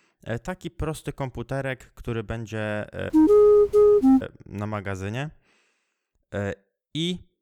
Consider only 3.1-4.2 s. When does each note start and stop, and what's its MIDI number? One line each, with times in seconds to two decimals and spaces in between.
3.14 3.26 63
3.28 3.62 68
3.73 3.97 68
4.02 4.16 60